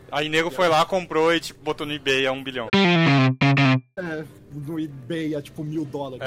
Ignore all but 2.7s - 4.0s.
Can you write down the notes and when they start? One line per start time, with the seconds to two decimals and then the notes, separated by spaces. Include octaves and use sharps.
2.74 G3
2.85 F3
2.95 E3
3.06 C#3
3.18 C3
3.42 C#3
3.58 C#3
3.65 C3